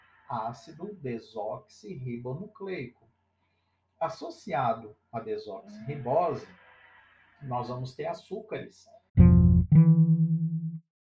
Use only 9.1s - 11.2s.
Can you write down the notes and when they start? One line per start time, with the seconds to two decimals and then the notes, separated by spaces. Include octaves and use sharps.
9.17 G1 E2 B2 F3
9.72 D#3 E3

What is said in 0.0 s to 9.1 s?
ácido desoxirribonucleico. Associado à desoxirribose, nós vamos ter açúcares